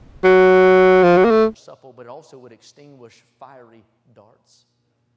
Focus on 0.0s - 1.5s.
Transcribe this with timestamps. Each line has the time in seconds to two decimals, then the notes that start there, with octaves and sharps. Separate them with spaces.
0.24 F#3
1.03 F3
1.17 F#3
1.25 A#3
1.31 A3